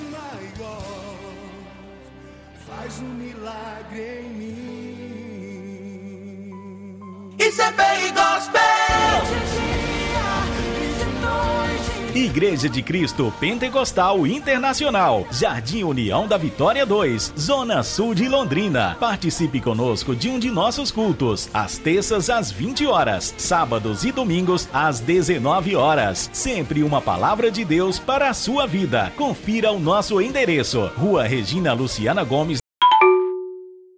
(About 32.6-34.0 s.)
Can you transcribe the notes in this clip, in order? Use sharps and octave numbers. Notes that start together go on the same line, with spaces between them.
B5
A5
F#4